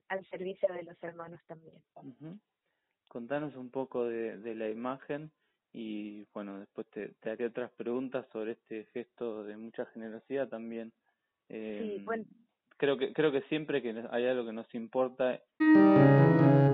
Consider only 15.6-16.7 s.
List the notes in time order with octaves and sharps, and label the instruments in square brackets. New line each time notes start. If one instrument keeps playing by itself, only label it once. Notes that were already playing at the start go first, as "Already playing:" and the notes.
Already playing: [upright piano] D#4
[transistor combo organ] G3
C#3
E3
C#3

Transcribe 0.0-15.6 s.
al servicio de los hermanos también. Contanos un poco de la imagen y bueno, después te, te haré otras preguntas sobre este gesto de mucha generosidad también. Eh, sí, bueno. Creo que, creo que siempre que hay algo que nos importa